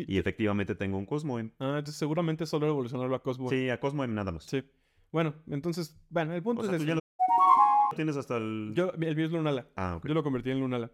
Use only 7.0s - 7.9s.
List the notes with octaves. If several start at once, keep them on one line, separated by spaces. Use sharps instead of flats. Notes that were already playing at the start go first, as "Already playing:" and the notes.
F#5
A#5
C#6
C6
G#5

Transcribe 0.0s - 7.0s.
Y efectivamente tengo un Cosmoem. Ah, entonces seguramente solo evolucionarlo a Cosmo. Sí, a Cosmoem nada más. Sí. Bueno, entonces, bueno, el punto O sea, es tú ya ¿no?